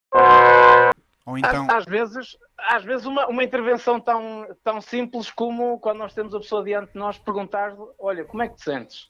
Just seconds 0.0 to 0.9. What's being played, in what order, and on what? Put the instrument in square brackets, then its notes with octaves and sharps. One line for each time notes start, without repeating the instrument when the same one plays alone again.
[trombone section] B2 C5